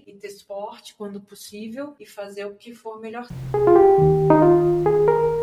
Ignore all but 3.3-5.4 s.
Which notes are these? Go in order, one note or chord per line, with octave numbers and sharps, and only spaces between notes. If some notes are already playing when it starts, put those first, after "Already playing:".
Already playing: C2 C3 F3
G#4
F4
G4
D#2 D#3
D#4
F4
G#4
A#4